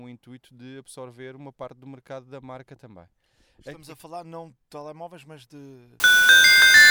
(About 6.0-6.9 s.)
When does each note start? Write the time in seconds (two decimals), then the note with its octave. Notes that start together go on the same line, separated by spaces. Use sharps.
6.04 F#6
6.29 G6
6.44 C7
6.62 G6
6.74 A6